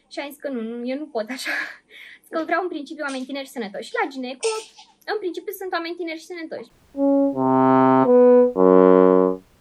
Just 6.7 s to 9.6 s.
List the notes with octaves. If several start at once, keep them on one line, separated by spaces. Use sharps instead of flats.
C#4
C3
B3
F#2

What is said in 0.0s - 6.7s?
și am zis că nu, nu eu nu pot așa, că vreau în principiu oameni tineri și sănătoși. Și la gineco, în principiu sunt oameni tineri și sănătoși.